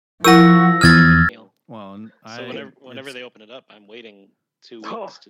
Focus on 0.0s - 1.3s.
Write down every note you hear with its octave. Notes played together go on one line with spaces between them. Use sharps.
F3 E4 A#4 F#5 C#6 E6 A#6
E2 D#6 F6 G#6 A6